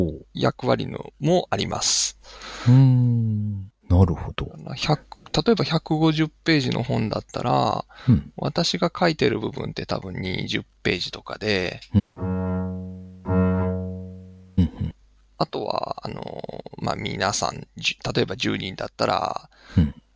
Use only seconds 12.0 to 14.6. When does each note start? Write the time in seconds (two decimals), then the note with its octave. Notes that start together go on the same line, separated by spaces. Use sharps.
12.18 F#2
13.27 F#2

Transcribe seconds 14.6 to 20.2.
うん。あとは、あの、まあ、皆さん、じ例えば10人だったらうん、